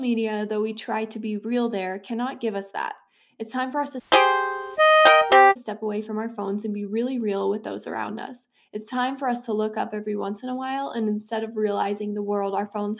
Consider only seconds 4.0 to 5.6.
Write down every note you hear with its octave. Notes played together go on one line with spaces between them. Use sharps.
G4 G#4 C5
D#5
A#4 G5
C4 G4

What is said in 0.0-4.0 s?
media, though we try to be real there, cannot give us that. It's time for us to